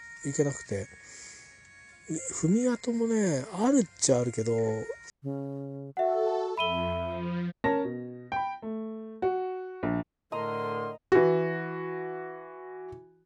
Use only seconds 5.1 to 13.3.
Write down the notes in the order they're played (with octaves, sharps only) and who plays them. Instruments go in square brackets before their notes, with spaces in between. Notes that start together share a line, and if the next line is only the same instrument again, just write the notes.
[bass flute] C#3
[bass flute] F#4 [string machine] A4 [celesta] E5 F#5
[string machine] F2 [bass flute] E5 [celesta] B5 D#7 G7
[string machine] F3
[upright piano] C#4 A#4 A5 A#6
B2
G5 B5
A3
F#4
A#1
[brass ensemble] A2 D3 [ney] A#4 [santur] D#5 A#5 [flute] C6
[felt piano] E3 F#4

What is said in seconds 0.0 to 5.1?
いけなくて踏み跡もねあるっちゃあるけど